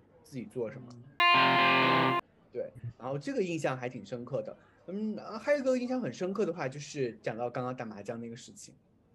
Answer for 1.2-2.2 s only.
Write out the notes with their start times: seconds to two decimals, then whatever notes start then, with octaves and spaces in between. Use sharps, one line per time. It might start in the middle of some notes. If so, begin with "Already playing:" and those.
Already playing: F4
1.34 C3
1.58 C3
1.82 E3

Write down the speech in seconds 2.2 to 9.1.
对，然后这个印象还挺深刻的。嗯，还有一个印象很深刻的话，就是讲到刚刚打麻将那个事情，